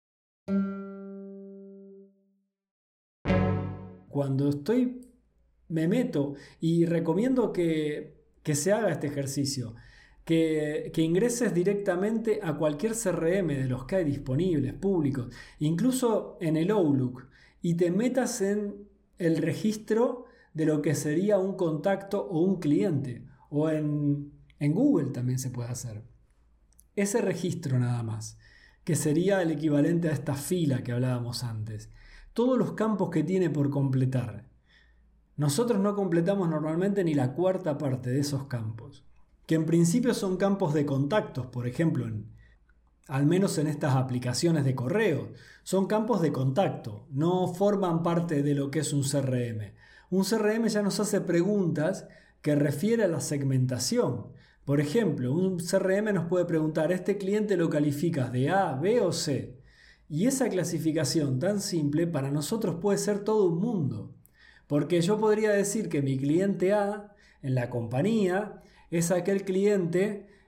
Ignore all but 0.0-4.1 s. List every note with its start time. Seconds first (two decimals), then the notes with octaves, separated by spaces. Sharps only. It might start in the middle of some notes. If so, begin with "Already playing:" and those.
0.48 G3
3.25 G#1 G2 D3 F#3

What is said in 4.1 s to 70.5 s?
Cuando estoy, me meto y recomiendo que, que se haga este ejercicio. Que, ingreses directamente a cualquier CRM de los que hay disponibles, públicos, incluso en el Outlook, y te metas en el registro de lo que sería un contacto o un cliente, o en, en Google también se puede hacer. Ese registro nada más que sería el equivalente a esta fila que hablábamos antes. Todos los campos que tiene por completar. Nosotros no completamos normalmente ni la cuarta parte de esos campos, que en principio son campos de contactos, por ejemplo, al menos en estas aplicaciones de correo, son campos de contacto, no forman parte de lo que es un CRM. Un CRM ya nos hace preguntas que refiere a la segmentación. Por ejemplo, un CRM nos puede preguntar, ¿este cliente lo calificas de A, B o C? Y esa clasificación tan simple para nosotros puede ser todo un mundo. Porque yo podría decir que mi cliente A en la compañía es aquel cliente